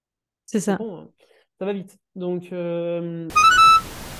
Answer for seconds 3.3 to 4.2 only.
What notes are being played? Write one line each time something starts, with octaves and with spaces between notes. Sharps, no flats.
D#6
E6
F#6
E6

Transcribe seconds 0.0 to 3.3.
C'est ça. Bon, hein. ça va vite. Donc,